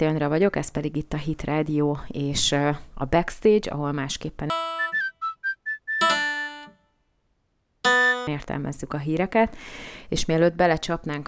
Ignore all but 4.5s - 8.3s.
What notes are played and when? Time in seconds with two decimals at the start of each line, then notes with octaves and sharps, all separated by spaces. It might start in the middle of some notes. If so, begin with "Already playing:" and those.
Already playing: E4
4.79 A6
4.93 A6
5.01 G6
5.22 E6
5.44 G6
5.66 A6
5.88 A6
6.01 E4
6.10 D4
7.85 B3 A6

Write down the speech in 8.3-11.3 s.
értelmezzük a híreket. És mielőtt belecsapnánk